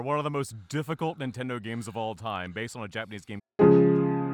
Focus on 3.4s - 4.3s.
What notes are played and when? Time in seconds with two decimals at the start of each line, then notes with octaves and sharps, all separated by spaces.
3.59 C#3 F3 G#3 G#4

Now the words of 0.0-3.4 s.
One of the most difficult Nintendo games of all time, based on a Japanese game